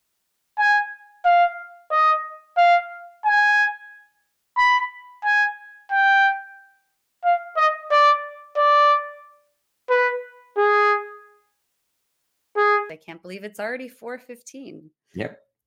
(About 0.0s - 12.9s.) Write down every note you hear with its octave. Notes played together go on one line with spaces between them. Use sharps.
G#5
F5
D#5
F5
G#5
B5
G#5
G5
F5
D#5
D5
D5
B4
G#4
G#4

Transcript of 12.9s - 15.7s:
I can't believe it's already 4:15. Yep.